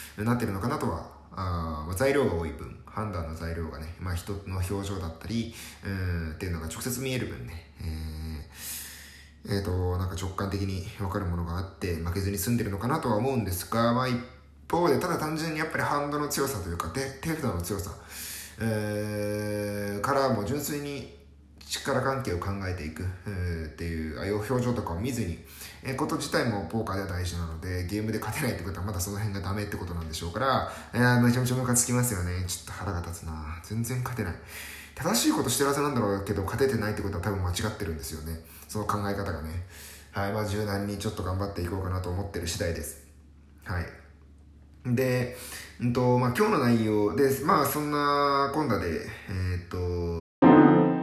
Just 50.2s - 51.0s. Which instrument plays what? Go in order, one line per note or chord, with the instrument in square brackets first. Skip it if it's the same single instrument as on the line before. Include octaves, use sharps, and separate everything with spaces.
[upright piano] D3 F3 B3 C4 D#4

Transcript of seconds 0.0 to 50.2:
なってるのかなとは、あ材料が多い分、判断の材料がね、まあ人の表情だったり、うんっていうのが直接見える分ね、えーえっ、ー、と、なんか直感的にわかるものがあって負けずに済んでるのかなとは思うんですが、まあ一方で、ただ単純にやっぱりハンドの強さというか手、札の強さ、えー、からも純粋に力関係を考えていく、っていう、あ表情とかを見ずに、えー、こと自体もポーカーでは大事なので、ゲームで勝てないってことはまだその辺がダメってことなんでしょうから、えー、めちゃめちゃムカつきますよね。ちょっと腹が立つな全然勝てない。正しいことしてるはずなんだろうけど、勝ててないってことは多分間違ってるんですよね。その考え方がね。はい。まあ、柔軟にちょっと頑張っていこうかなと思ってる次第です。はい。で、うんと、まあ、今日の内容です。まあ、そんな、今度で、えー、っと、